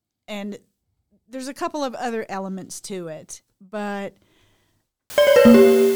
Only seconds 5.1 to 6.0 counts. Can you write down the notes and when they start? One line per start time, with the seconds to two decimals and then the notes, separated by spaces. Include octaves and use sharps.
5.18 D5
5.27 C#5
5.36 B4
5.45 A#3
5.54 G4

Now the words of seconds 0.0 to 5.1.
and there's a couple of other elements to it, but